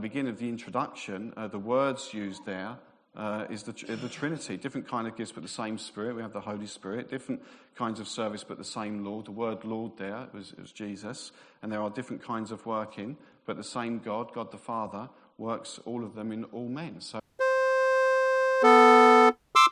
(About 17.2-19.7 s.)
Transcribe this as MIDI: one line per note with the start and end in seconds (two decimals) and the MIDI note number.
17.40 18.63 72
18.63 19.29 59
18.63 19.29 69
19.56 19.66 84
19.56 19.66 86
19.56 19.66 88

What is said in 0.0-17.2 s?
beginning of the introduction, uh, the words used there uh, is the, the Trinity. Different kind of gifts, but the same Spirit. We have the Holy Spirit. Different kinds of service, but the same Lord. The word Lord there was, was Jesus. And there are different kinds of working, but the same God, God the Father, works all of them in all men. So